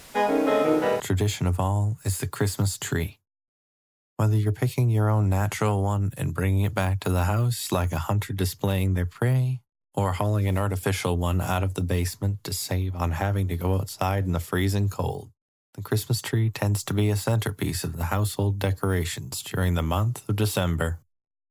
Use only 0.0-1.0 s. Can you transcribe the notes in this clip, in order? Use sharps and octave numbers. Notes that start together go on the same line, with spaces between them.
G#3 B3 D#5
D#3 A3 C#4
D3 A3 C4 C#4 G#4 D#5
F2 B2 D3 D#3
D2 A#2 G3 B3 D4 D#5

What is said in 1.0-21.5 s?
tradition of all is the Christmas tree. Whether you're picking your own natural one and bringing it back to the house like a hunter displaying their prey, or hauling an artificial one out of the basement to save on having to go outside in the freezing cold, the Christmas tree tends to be a centerpiece of the household decorations during the month of December.